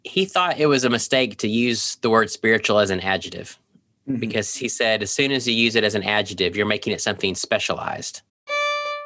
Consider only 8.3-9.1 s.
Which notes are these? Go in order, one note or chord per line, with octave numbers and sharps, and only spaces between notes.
D5